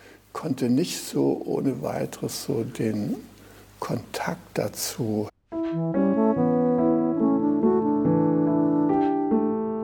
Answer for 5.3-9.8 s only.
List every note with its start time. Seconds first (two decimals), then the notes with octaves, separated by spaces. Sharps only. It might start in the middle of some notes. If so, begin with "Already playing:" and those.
5.52 E4
5.73 E3
5.94 G3 C#4
6.15 A3
6.36 E3 B3
6.78 E4
7.16 D4
7.20 A3 C#4
7.41 D4
7.63 A3 F#4
7.83 D4
8.05 E3
8.47 E4
8.89 G4
9.31 A3